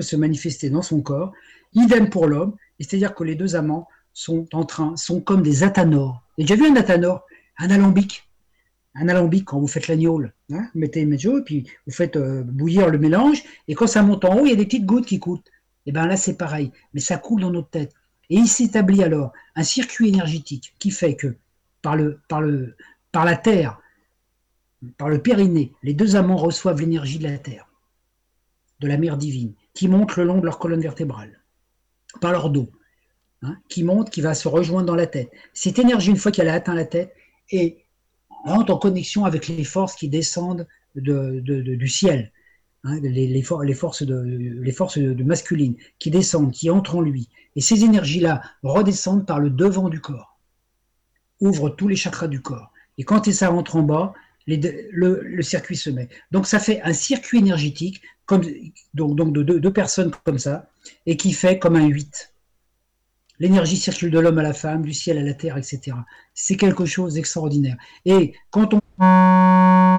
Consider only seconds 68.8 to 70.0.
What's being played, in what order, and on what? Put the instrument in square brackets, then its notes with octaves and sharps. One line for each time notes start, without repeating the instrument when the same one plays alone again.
[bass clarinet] F#3